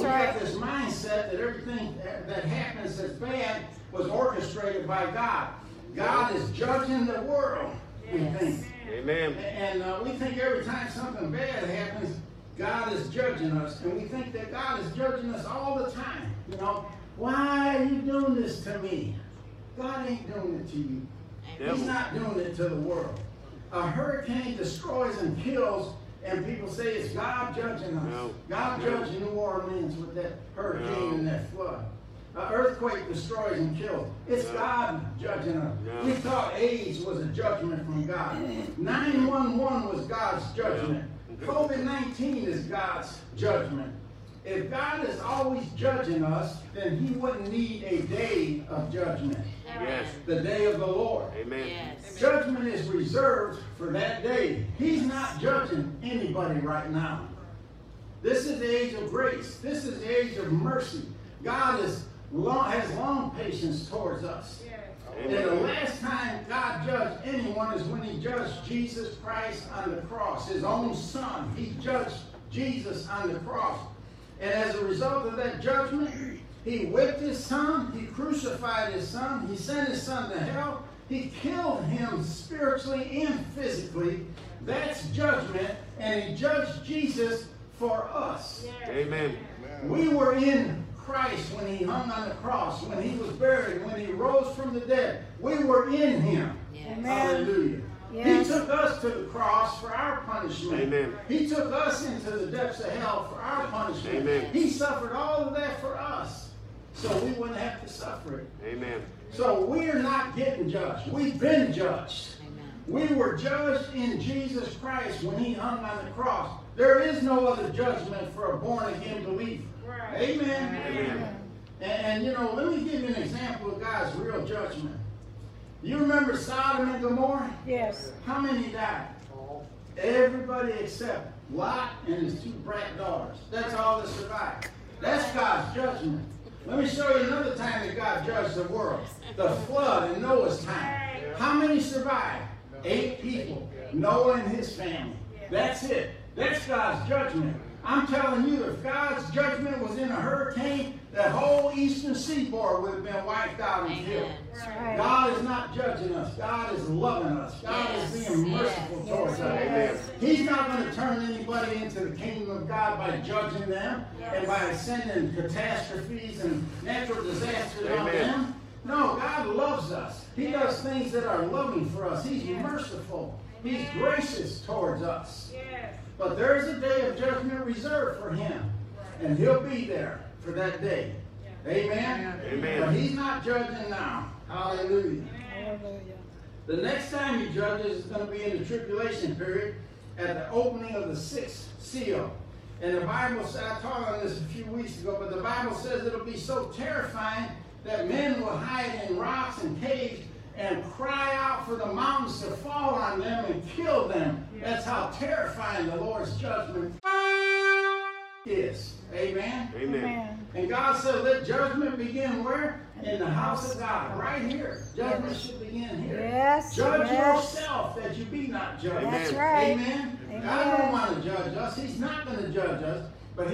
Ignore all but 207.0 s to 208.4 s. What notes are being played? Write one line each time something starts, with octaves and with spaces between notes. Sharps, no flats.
G4 G5 D6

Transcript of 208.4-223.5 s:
is. Amen? Amen. Amen. And God said, let judgment begin where? In the house of God, right here. Judgment should begin here. Yes, Judge yes. yourself that you be not judged. That's right. Amen. Amen. God don't want to judge us. He's not going to judge us, but